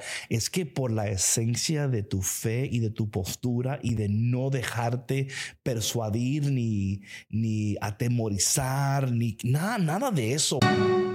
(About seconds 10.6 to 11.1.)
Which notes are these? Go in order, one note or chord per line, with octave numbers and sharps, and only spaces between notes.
F#4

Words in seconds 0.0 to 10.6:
es que por la esencia de tu fe y de tu postura y de no dejarte persuadir ni, ni atemorizar, ni nada, nada de eso.